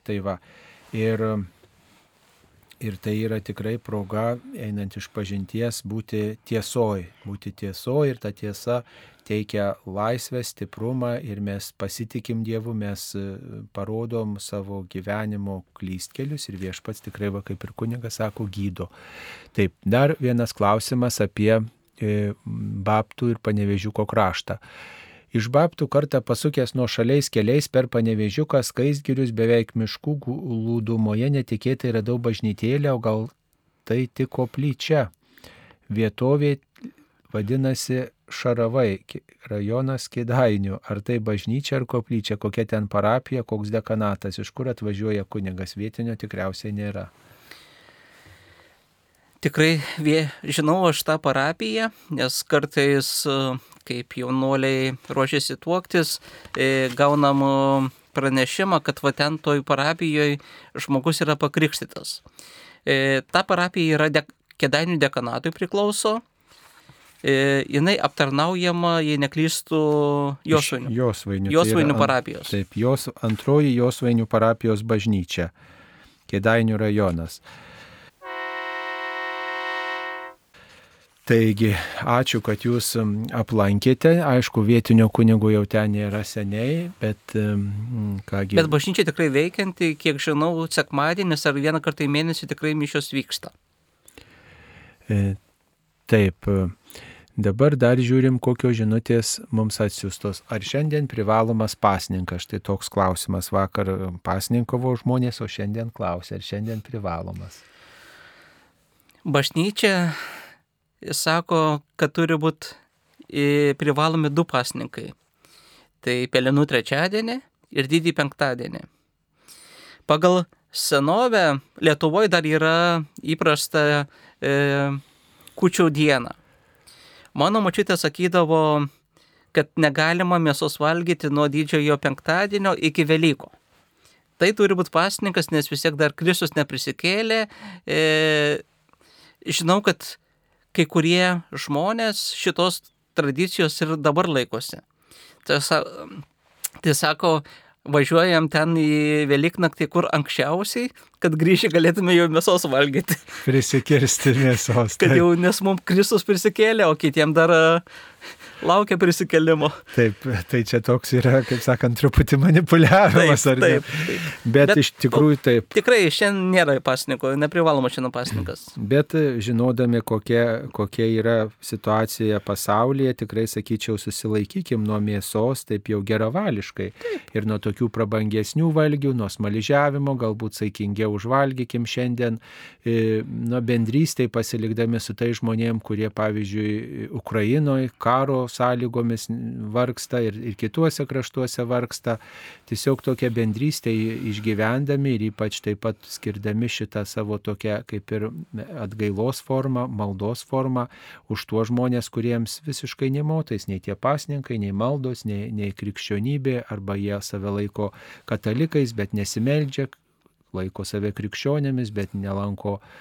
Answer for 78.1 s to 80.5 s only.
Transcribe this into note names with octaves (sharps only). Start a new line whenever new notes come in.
E4 F#4 C5 A#5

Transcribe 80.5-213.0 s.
Taigi, ačiū, kad jūs aplankėte. Aišku, vietinio kunigo jau ten nėra seniai, bet kągi. Bet bažnyčia tikrai veikianti, kiek žinau, sekmadienis ar vieną kartą į mėnesį tikrai mišios vyksta. E, taip. Dabar dar žiūrim, kokios žinutės mums atsiustos. Ar šiandien privalomas pasninkas? Štai toks klausimas. Vakar pasninkavo žmonės, o šiandien klausia, ar šiandien privalomas. Bažnyčia sako, kad turi būti e, privalomi du pasninkai. Tai pelenų trečiadienį ir didį penktadienį. Pagal senovę Lietuvoje dar yra įprasta e, kučių diena. Mano mačiutė sakydavo, kad negalima mėsos valgyti nuo didžiojo penktadienio iki Velyko. tai turi būti pasninkas, nes vis tiek dar Kristus neprisikėlė. E, žinau, kad kai kurie žmonės šitos tradicijos ir dabar laikosi. Tai, tai sako, važiuojam ten į Velyknaktį, kur anksčiausiai, kad grįžę galėtume jau mėsos valgyti. Prisikirsti mėsos. kad jau, nes mums Kristus prisikėlė, o kitiem dar laukia prisikelimo. Taip, tai čia toks yra, kaip sakant, truputį manipuliavimas, taip, ar ne? taip, taip. Bet, Bet iš tikrųjų taip. Tikrai šiandien nėra pasniko, neprivaloma šiandien pasnikas. Bet žinodami, kokia, kokia yra situacija pasaulyje, tikrai sakyčiau, susilaikykim nuo mėsos taip jau geravališkai. Taip. Ir nuo tokių prabangesnių valgių, nuo smaližiavimo, galbūt saikingiau užvalgykim šiandien, e, nuo bendrystėje pasilikdami su tai žmonėm, kurie, pavyzdžiui, Ukrainoje karo sąlygomis vargsta ir, ir kituose kraštuose vargsta. Tiesiog tokią bendrystę išgyvendami ir ypač taip pat skirdami šitą savo tokią kaip ir atgailos formą, maldos formą už tuos žmonės, kuriems visiškai nemotais nei tie pasninkai, nei maldos, nei, nei krikščionybė, arba jie save laiko katalikais, bet nesimeldžia, laiko save krikščionėmis, bet nelanko